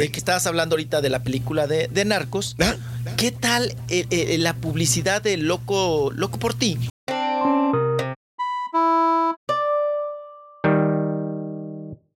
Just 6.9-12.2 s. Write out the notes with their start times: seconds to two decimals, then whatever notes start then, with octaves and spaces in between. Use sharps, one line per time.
7.08 C4 D4
7.41 C#4 C6
7.73 C3 A#4 D#6
7.99 C3
8.39 B5
8.74 E4
9.49 D5
10.64 D#3 G3